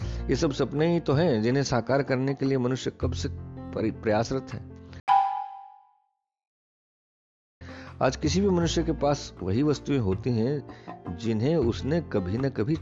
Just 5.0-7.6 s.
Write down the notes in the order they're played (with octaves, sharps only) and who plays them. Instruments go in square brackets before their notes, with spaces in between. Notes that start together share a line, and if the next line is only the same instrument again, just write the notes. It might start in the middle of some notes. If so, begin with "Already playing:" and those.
[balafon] G5 G#5 B5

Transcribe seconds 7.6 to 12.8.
आज किसी भी मनुष्य के पास वही वस्तुएँ होती हैं जिन्हें उसने कभी न कभी